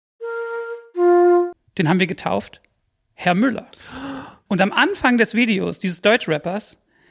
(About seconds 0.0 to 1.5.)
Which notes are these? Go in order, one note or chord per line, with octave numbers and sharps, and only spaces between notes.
A#4
F4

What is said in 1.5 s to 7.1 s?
Den haben wir getauft. Herr Müller. Und am Anfang des Videos dieses Deutschrappers,